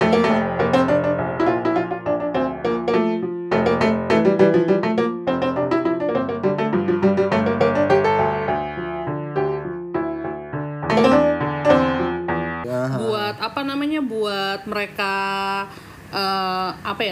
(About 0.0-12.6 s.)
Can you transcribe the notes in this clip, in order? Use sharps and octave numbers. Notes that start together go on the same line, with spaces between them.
F2 A3
A#3
A3
F1
F1 A#3
C4
F1 D4
D4
A#1
E4
A#2 F4
E4
F3 F4
F4
A#1 D4
D4
D2 C4
F3 A#3
A#3
F3 A3
F3
F1 A3
A#3
F1 A3
E3 A3
G3
E3 G3
F3
F3 G3
A3
F3 A#3
F1 C4
C4
C3 D4
E4
F3 E4
D4
A#3
G1 C4
A#3
D3 G3
A3
G2 F3
F3
G2 G3
G3
G1 A3
A#3
G1 A#3
D4
G1 G4
A4
D2
D2
F3
D3
D2 G4
F3
D2 E4
D2
D3
E2
A3
A#3
C4
E2 D4
D3
D4
E2 C4
F3
E2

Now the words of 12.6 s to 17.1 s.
Aha. buat apa namanya buat mereka eh, apa ya